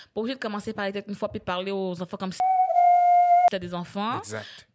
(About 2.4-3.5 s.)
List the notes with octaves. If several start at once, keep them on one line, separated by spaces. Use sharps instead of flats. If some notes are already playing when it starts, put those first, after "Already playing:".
Already playing: F#5
E5
F5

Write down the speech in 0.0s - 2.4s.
pas obligé de commencer par les têtes une fois puis parler aux enfants comme si